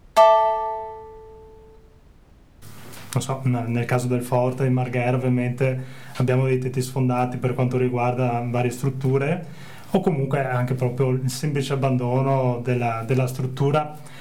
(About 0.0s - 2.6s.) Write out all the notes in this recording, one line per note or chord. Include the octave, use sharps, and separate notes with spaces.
A4 E5 D6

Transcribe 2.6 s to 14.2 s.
non so, nel caso del forte di Marghera ovviamente abbiamo dei tetti sfondati per quanto riguarda varie strutture o comunque anche proprio il semplice abbandono della, della struttura